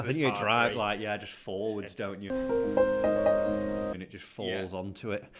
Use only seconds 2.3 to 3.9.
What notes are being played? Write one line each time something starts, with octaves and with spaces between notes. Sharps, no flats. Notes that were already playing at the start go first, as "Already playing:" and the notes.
Already playing: C4 C5
A#4
G#2
C5
G#2 D#5
C#5
D#5
G#2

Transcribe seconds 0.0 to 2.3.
I think you drive like yeah, just forwards, don't you?